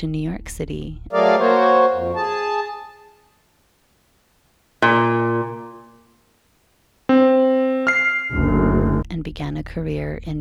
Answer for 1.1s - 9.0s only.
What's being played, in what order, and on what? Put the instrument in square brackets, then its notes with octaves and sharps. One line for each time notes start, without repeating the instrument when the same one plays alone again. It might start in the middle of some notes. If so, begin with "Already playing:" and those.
[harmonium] F#3 A3 G#4 A#4 D5 F5
A#3 F#4 C5 C#5
F2
G#4 A5
[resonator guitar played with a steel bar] A#2
[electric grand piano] C4
F6 C7
[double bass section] F#1 D2